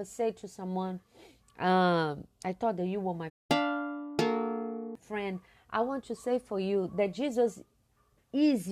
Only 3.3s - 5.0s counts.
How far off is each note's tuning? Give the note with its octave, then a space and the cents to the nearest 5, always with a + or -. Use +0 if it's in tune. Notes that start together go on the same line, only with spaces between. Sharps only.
D4 -10 F5 +0 B5 +0
A#3 -20 F#4 +0 A4 -30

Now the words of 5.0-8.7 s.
friend, I want to say for you that Jesus is